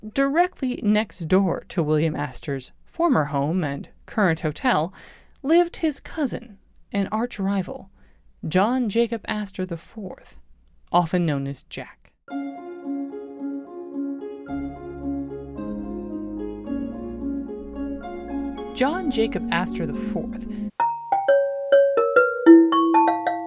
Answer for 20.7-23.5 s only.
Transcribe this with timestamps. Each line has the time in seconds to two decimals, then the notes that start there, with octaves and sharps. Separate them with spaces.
20.80 A#5
21.12 G5
21.28 C#5
21.72 C#5
21.97 A#4
22.16 B4
22.46 E4
22.72 C#6
22.94 A5
23.08 F5
23.27 F5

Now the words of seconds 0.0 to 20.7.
directly next door to William Astor's former home and current hotel lived his cousin, an arch rival, John Jacob Astor IV, often known as Jack. John Jacob Astor IV